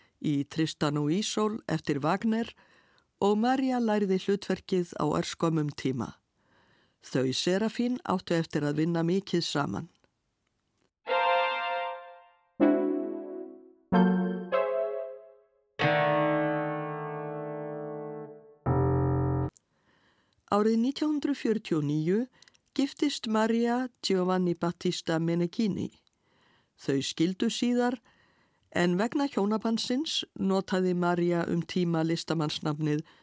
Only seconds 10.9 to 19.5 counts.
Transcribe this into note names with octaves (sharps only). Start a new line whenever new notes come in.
C5 F5 A5 A#5 D6
G#3 C4 D4 E4 F#4
F#3 A#3 F4 A4 G6
G#4 C5 C#5 E5
D3 D#3 A3
F1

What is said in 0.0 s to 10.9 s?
í Tristan og Ísól eftir Wagner og Marja læriði hlutverkið á örskomum tíma. Þau Serafín áttu eftir að vinna mikið saman.